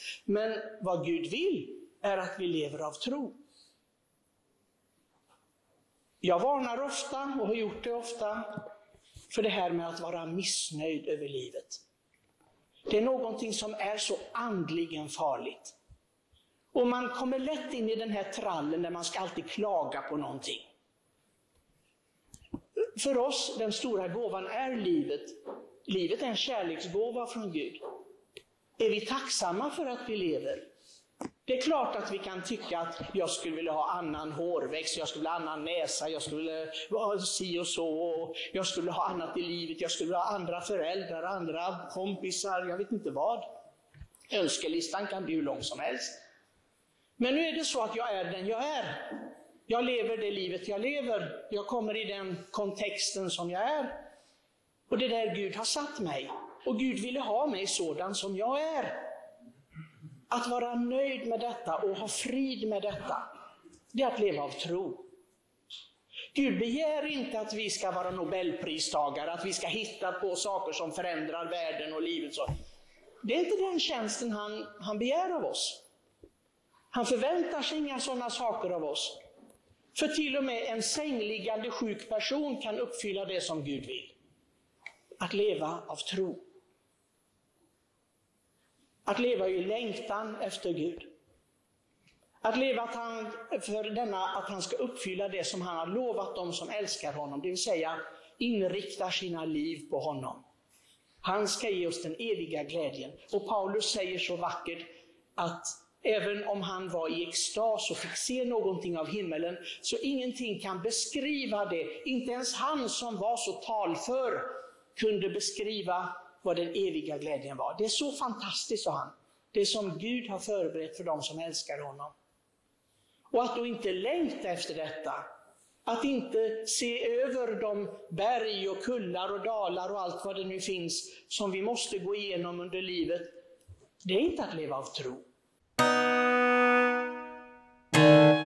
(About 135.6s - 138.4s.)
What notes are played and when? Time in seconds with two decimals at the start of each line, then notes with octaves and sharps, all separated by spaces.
135.79 B3 D#4
137.94 D3 D#3 A3 G#5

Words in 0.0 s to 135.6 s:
Men vad Gud vill är att vi lever av tro. Jag varnar ofta och har gjort det ofta för det här med att vara missnöjd över livet. Det är någonting som är så andligen farligt. Och man kommer lätt in i den här trallen där man ska alltid klaga på någonting. För oss, den stora gåvan är livet. Livet är en kärleksgåva från Gud. Är vi tacksamma för att vi lever? Det är klart att vi kan tycka att jag skulle vilja ha annan hårväxt, jag skulle vilja ha annan näsa, jag skulle vilja vara si och så, och jag skulle ha annat i livet, jag skulle vilja ha andra föräldrar, andra kompisar, jag vet inte vad. Önskelistan kan bli hur lång som helst. Men nu är det så att jag är den jag är. Jag lever det livet jag lever. Jag kommer i den kontexten som jag är. Och det är där Gud har satt mig. Och Gud ville ha mig sådan som jag är. Att vara nöjd med detta och ha frid med detta, det är att leva av tro. Gud begär inte att vi ska vara nobelpristagare, att vi ska hitta på saker som förändrar världen och livet. Så. Det är inte den tjänsten han, han begär av oss. Han förväntar sig inga sådana saker av oss. För till och med en sängliggande sjuk person kan uppfylla det som Gud vill. Att leva av tro. Att leva i längtan efter Gud. Att leva att han, för denna, att han ska uppfylla det som han har lovat dem som älskar honom, det vill säga inriktar sina liv på honom. Han ska ge oss den eviga glädjen. Och Paulus säger så vackert att även om han var i extas och fick se någonting av himmelen, så ingenting kan beskriva det. Inte ens han som var så talför kunde beskriva vad den eviga glädjen var. Det är så fantastiskt, sa han. Det som Gud har förberett för dem som älskar honom. Och att då inte längta efter detta, att inte se över de berg och kullar och dalar och allt vad det nu finns som vi måste gå igenom under livet, det är inte att leva av tro.